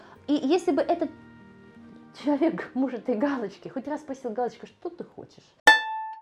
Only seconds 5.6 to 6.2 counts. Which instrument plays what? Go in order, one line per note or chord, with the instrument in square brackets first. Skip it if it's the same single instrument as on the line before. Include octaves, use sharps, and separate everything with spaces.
[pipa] A5